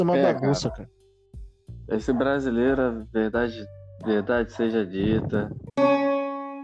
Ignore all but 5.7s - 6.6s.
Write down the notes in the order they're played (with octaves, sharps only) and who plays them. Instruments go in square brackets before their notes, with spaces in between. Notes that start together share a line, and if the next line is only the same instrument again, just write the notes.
[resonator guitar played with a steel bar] C#4